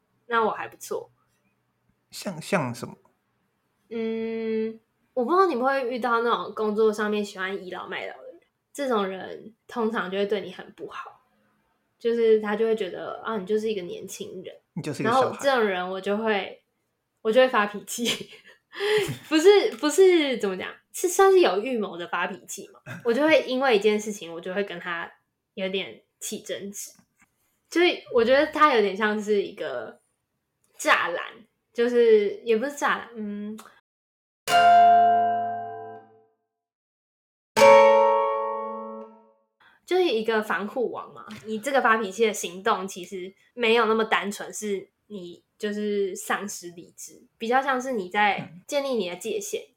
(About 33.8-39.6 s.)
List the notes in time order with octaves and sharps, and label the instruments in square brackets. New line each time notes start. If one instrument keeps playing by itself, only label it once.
[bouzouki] A2 C4 F4 F5
A3 A#4 C#5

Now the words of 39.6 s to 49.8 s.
就是一个防护网嘛。你这个发脾气的行动其实没有那么单纯，是你就是丧失理智，比较像是你在建立你的界限。